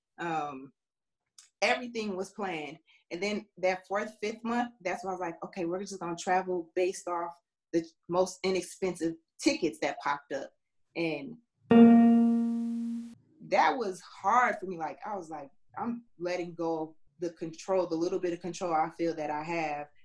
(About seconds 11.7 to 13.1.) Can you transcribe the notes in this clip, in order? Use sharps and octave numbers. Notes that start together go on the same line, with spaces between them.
A#3